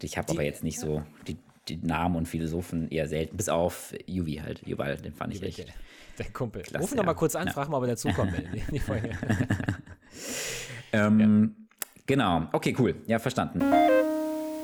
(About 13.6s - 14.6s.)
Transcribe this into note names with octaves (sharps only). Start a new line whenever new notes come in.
C#4
D#4 F5
C5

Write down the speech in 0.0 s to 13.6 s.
Ich habe aber jetzt nicht so die die Namen und Philosophen eher selten, bis auf Juvi halt. Juval, den fand ich Juvi, echt. Der Kumpel. Klasse, Ruf ihn ja. noch mal kurz an, ja. frag mal, ob er dazukommen will. Ähm, ja. Genau, okay, cool. Ja, verstanden.